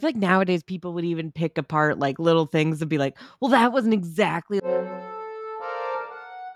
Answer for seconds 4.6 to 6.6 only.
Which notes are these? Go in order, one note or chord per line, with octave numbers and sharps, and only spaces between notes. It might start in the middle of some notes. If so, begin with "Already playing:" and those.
F#3 C4 A4 C5
A4
A4 A#4 C5 D5 F5 A#5
F#5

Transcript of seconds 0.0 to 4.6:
feel like nowadays people would even pick apart like little things and be like, well, that wasn't exactly